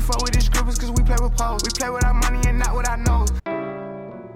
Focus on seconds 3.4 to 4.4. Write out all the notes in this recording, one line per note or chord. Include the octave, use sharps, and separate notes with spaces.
C#3 G3 E4
A#2 F#3